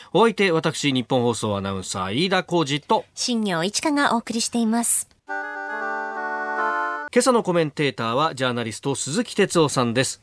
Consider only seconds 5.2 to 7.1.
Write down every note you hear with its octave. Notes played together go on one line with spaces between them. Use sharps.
D4 G4
G#4
G4
A3 G#4
G4
D4 F#4
F4 A4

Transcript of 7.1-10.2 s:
今朝のコメンテーターはジャーナリスト鈴木哲夫さんです。